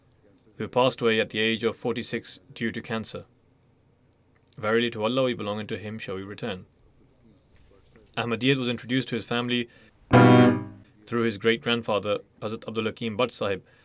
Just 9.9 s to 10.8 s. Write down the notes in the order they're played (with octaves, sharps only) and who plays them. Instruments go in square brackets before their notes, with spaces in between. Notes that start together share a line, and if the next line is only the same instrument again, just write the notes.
[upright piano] G#1 G#2 G3 B3 F4 [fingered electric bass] B2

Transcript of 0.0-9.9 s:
who passed away at the age of 46 due to cancer. Verily to Allah we belong and to Him shall we return. Ahmadiyyat was introduced to his family